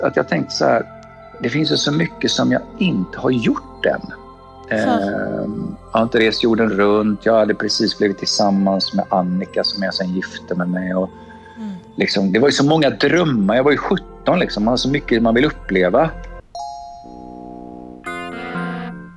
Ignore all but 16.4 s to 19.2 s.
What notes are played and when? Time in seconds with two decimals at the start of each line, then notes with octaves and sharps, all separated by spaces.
16.55 F5 G#5
17.04 B1
18.06 F2 F4 D#6 F#6 C7
18.33 A#3 B3
18.55 F3 G6
18.91 D2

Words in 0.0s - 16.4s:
att jag tänkte så här, det finns ju så mycket som jag inte har gjort än. Uh, jag har inte rest jorden runt. Jag hade precis blivit tillsammans med Annika som jag sen gifte mig med. Och, mm. liksom, det var ju så många drömmar. Jag var ju 17 liksom. Man har så mycket man vill uppleva.